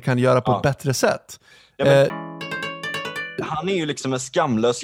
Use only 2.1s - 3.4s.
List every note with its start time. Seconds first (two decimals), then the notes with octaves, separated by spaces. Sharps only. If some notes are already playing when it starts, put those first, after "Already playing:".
Already playing: E3 G#3 C#4 D5
2.41 C#5
2.51 C5
2.62 C#5
2.83 D5
2.94 C#5
3.05 B4
3.16 D5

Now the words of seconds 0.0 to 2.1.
kan göra på ja. ett bättre sätt. Ja, eh,